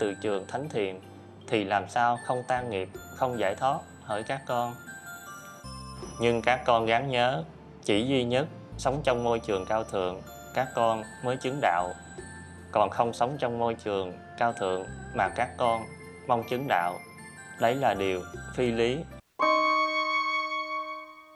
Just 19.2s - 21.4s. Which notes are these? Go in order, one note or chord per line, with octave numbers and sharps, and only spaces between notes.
D#4 C6 C#6